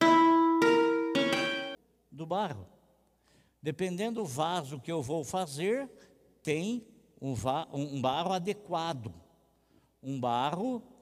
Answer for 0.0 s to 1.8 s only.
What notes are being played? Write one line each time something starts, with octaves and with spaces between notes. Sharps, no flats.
E4
A#4
C#4
G5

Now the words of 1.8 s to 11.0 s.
do barro. Dependendo do vaso que eu vou fazer, tem um, um barro adequado, um barro